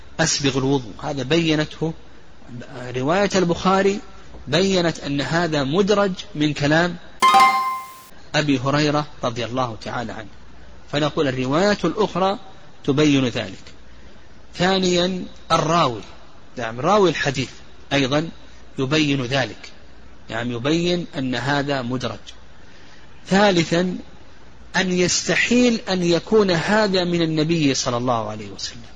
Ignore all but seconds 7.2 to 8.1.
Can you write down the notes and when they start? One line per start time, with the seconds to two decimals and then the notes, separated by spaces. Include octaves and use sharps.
7.22 C6
7.28 D#6
7.34 G5
7.40 C6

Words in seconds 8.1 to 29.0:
أبي هريرة رضي الله تعالى عنه. فنقول الرواية الأخرى تبين ذلك. ثانيا الراوي. نعم راوي الحديث أيضا يبين ذلك. يعني يبين أن هذا مدرج. ثالثا أن يستحيل أن يكون هذا من النبي صلى الله عليه وسلم.